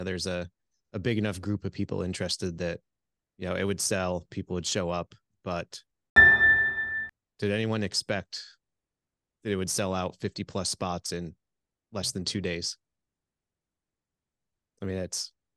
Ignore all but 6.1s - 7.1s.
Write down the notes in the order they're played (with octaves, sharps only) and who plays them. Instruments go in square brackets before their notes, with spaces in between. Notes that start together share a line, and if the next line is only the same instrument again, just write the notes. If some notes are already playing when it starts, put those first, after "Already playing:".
[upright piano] A6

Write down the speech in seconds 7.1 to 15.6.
did anyone expect that it would sell out 50 plus spots in less than two days i mean it's